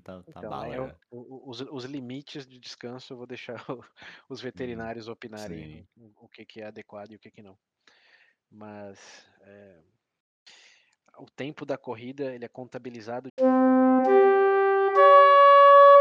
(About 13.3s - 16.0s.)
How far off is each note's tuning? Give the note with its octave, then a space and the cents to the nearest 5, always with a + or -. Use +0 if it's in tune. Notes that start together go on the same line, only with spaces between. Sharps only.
C4 -20
G4 +0
C#5 +30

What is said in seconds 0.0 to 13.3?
e tá, tá Então, bala. eu- o- o- os, os limites de descanso eu vou deixar o- os veterinários opinarem sim. o, o que, que é adequado e o que, que não. Mas é, o tempo da corrida ele é contabilizado